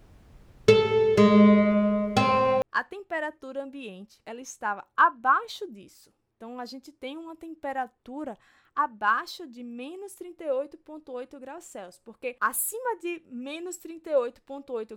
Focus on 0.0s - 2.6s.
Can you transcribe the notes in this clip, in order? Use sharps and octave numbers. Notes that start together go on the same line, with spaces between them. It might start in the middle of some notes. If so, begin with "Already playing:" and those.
A4
G#3
C4